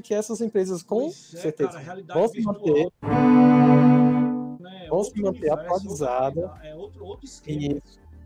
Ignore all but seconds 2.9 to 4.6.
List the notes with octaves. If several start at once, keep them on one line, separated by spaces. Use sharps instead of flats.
D3 B3